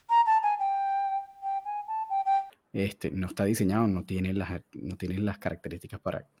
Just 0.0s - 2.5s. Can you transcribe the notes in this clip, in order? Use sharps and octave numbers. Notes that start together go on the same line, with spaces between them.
A#5
A5
G#5
G5
G5
G#5
A5
G5
G5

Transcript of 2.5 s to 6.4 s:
Este, no está diseñado, no tiene las, no tiene las características para...